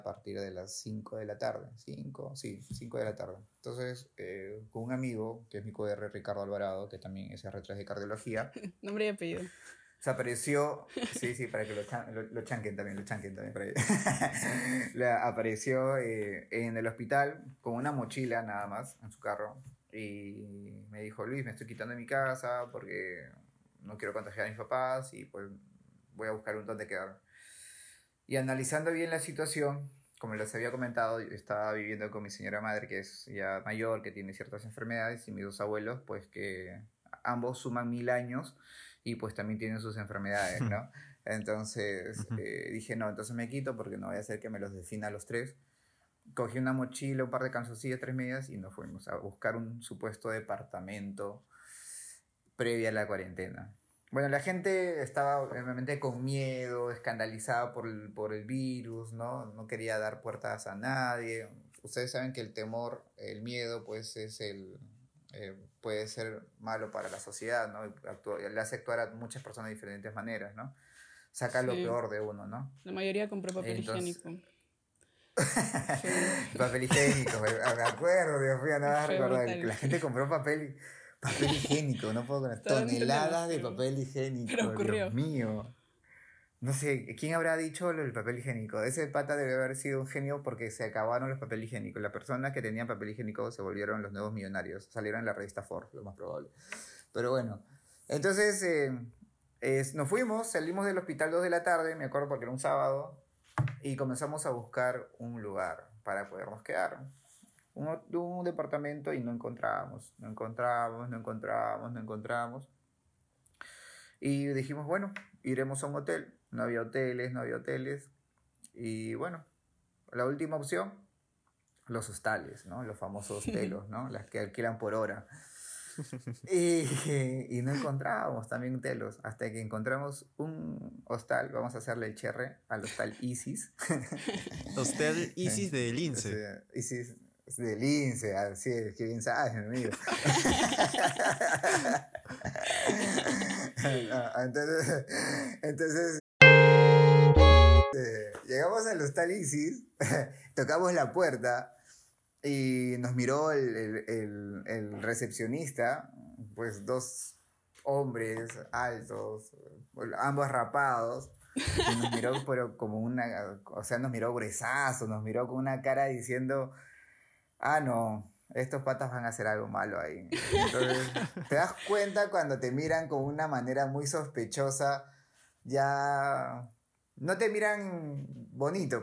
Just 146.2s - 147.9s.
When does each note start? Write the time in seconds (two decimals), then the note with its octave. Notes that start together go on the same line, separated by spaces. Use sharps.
146.42 D3 G#4 A#4 C5
147.36 D#2 G#4 C#5